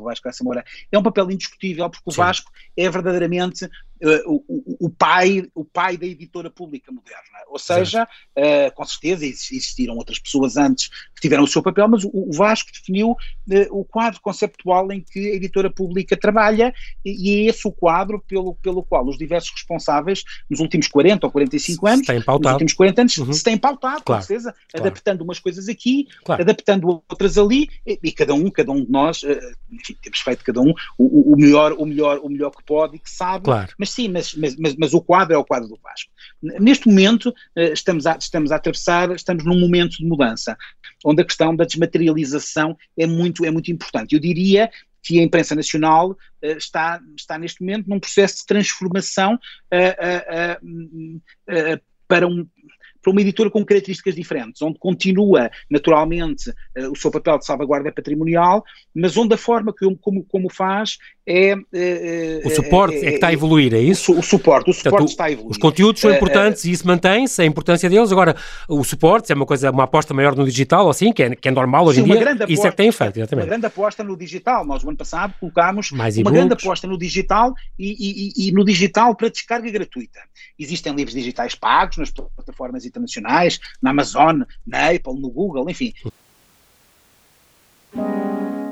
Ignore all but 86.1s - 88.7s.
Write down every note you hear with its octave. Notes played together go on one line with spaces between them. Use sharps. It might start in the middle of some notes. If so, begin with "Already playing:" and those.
G3 G#3 B3 C#4 D#5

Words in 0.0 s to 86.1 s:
Vasco Graça Moura é um papel indiscutível porque Sim. o Vasco é verdadeiramente uh, o, o, pai, o pai da editora pública moderna. Ou seja, uh, com certeza existiram outras pessoas antes que tiveram o seu papel, mas o, o Vasco definiu uh, o quadro conceptual em que a editora pública trabalha e, é esse o quadro pelo, pelo qual os diversos responsáveis nos últimos 40 ou 45 anos, nos últimos 40 anos, uhum. se têm pautado, claro, com certeza, claro. adaptando umas coisas aqui, claro. adaptando outras ali, e, e, cada um, cada um de nós, enfim, temos feito cada um o, o, melhor, o melhor, o melhor que pode e que sabe, mas sim, mas, mas, mas, mas, o quadro é o quadro do Vasco. Neste momento eh, estamos a, estamos a atravessar, estamos num momento de mudança, onde a questão da desmaterialização é muito, é muito importante. Eu diria que a imprensa nacional uh, está, está neste momento num processo de transformação uh, uh, para um para uma editora com características diferentes, onde continua naturalmente uh, o seu papel de salvaguarda patrimonial, mas onde a forma que, como, como faz é. o suporte é, é, que está a evoluir, é isso? O, suporte, o suporte Portanto, está a evoluir. Os conteúdos são importantes e isso mantém-se, a importância deles. Agora, o suporte é uma coisa, uma aposta maior no digital, assim, que é, que é normal hoje sim, em dia. Aposta, isso é que tem feito, exatamente. Uma grande aposta no digital. Nós, o ano passado, colocámos Mais uma grande aposta no digital e, e, e, no digital para descarga gratuita. Existem livros digitais pagos nas plataformas internacionais, na Amazon, na Apple, no Google, enfim, uhum.